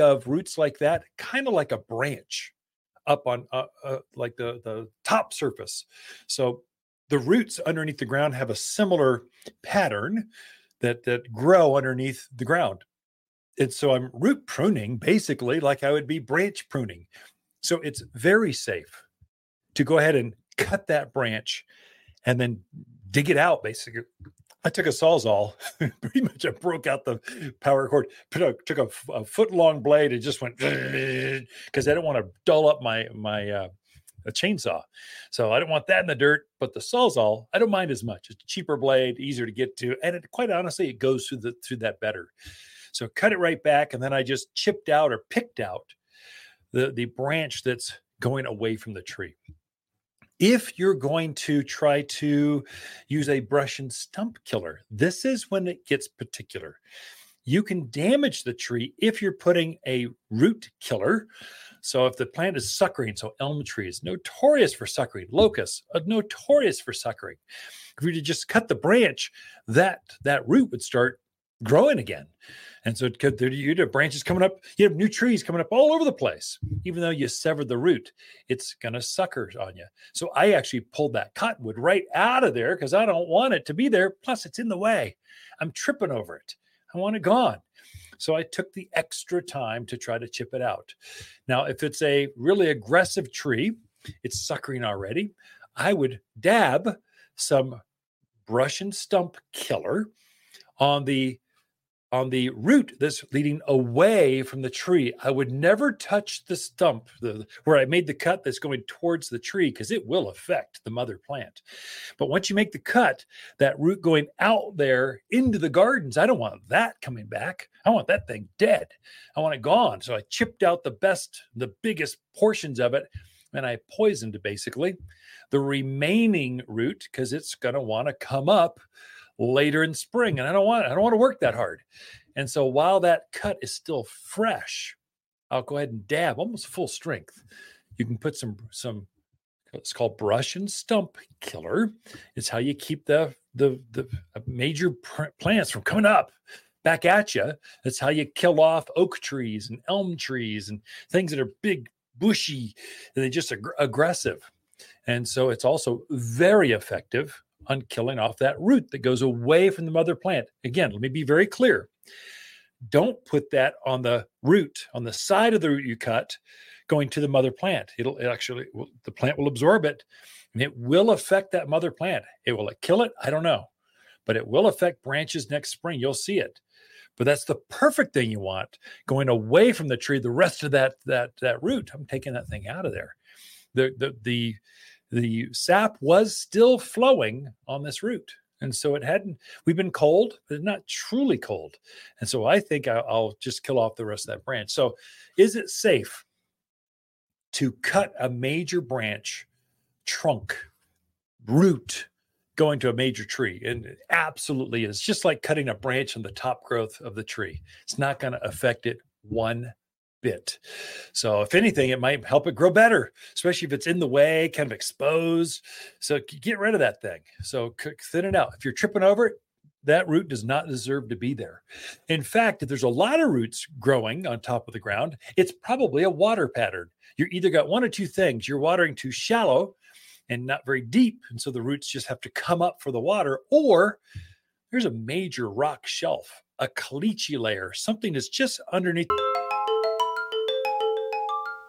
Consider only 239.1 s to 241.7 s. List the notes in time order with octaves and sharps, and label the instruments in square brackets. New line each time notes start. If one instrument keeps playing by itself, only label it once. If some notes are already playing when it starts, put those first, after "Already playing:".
Already playing: [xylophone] G#4 [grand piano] C6 E6
[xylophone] C5
F5
G#5
A4
E5
B5
F6
A4
C5
G#5
A4
C5
G#5
D6
F6